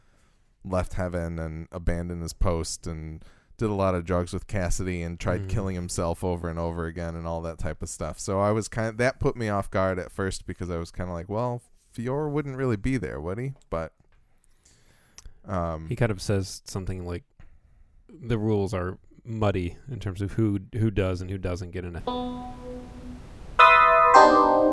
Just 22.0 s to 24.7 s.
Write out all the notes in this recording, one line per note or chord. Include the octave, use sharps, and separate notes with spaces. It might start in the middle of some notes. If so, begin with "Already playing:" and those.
B3
B4 E5 C6 D#6 A6 B6
B3 D4 D#4 G4 C5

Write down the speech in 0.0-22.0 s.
left heaven and abandoned his post and did a lot of drugs with Cassidy and tried Mhm. killing himself over and over again and all that type of stuff. So I was kind of that put me off guard at first because I was kind of like, well, Fiore wouldn't really be there, would he? But um, He kind of says something like the rules are muddy in terms of who who does and who doesn't get into